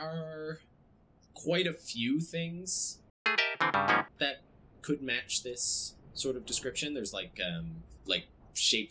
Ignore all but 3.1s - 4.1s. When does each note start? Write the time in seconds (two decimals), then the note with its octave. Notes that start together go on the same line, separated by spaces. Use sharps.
3.26 A3 G#4
3.38 G4 A#4 D#5 E5 A5
3.61 D3 E3 C4
3.74 G2 C#3 G3
3.88 G#2 D#3 F3 G3 A#3 C#4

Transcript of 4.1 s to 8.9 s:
that could match this sort of description. There's like um, like shape